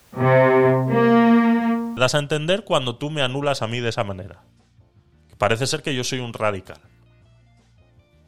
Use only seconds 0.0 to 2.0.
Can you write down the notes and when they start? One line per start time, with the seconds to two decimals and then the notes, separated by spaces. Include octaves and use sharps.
0.18 C3
0.92 A#3